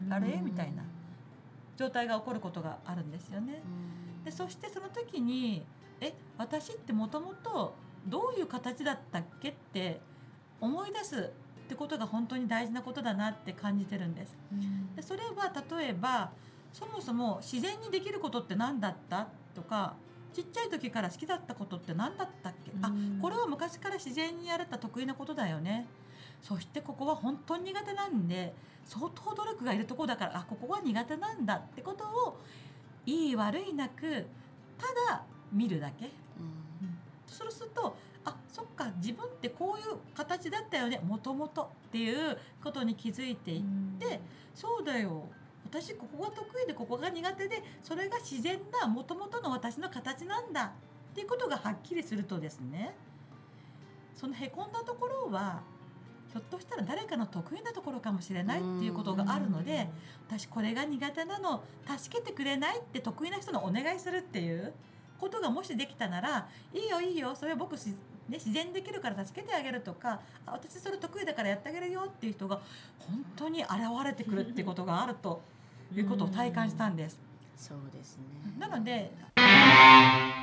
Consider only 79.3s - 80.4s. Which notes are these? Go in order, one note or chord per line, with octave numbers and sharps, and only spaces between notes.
B3
G3
C#3
C4
C3